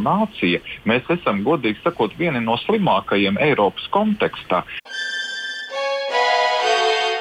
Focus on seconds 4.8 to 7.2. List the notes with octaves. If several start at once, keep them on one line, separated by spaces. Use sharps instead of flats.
G6 A6
C#5 G#5
B4 D#5 F5 F#5 G#5 B5
F#4 A4 F5 D#6 G6